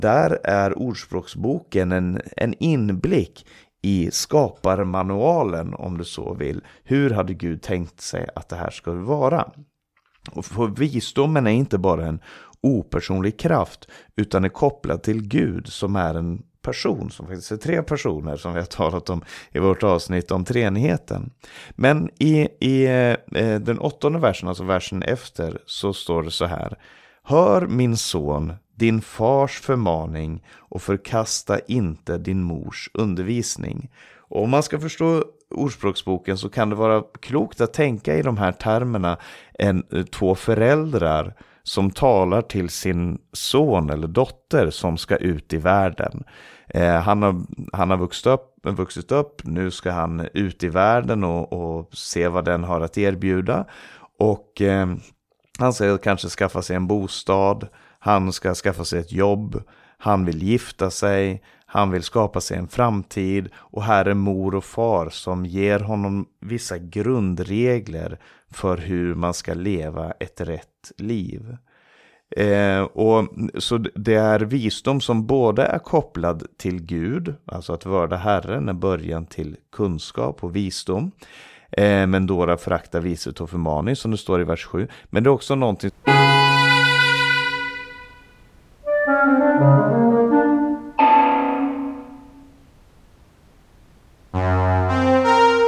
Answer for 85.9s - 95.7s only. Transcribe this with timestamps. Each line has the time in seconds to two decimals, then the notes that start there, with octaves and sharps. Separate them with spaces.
86.07 C#3 G#4 B4
88.85 D5
89.07 C#4
89.26 C4
89.39 D4
89.58 C#3
89.77 G#3
89.89 A#3
90.10 A#3
90.30 D4
90.99 B3 C#4 D#5 A5
94.33 F#2
94.88 C4
95.24 A#4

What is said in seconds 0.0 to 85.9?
där är Ordspråksboken en, en inblick i skaparmanualen om du så vill. Hur hade Gud tänkt sig att det här skulle vara? Och för visdomen är inte bara en opersonlig kraft utan är kopplad till Gud som är en person, som faktiskt är tre personer som vi har talat om i vårt avsnitt om treenigheten. Men i, i eh, den åttonde versen, alltså versen efter, så står det så här. Hör min son, din fars förmaning och förkasta inte din mors undervisning. Och om man ska förstå Ordspråksboken så kan det vara klokt att tänka i de här termerna en, eh, två föräldrar som talar till sin son eller dotter som ska ut i världen. Eh, han, har, han har vuxit upp, vuxit upp, nu ska han ut i världen och, och se vad den har att erbjuda. Och eh, han ska kanske skaffa sig en bostad, han ska skaffa sig ett jobb, han vill gifta sig, han vill skapa sig en framtid. Och här är mor och far som ger honom vissa grundregler för hur man ska leva ett rätt liv. Eh, och, så det är visdom som både är kopplad till Gud, alltså att vörda Herren är början till kunskap och visdom. Eh, men dåra föraktar vishet och förmaning som det står i vers 7. Men det är också någonting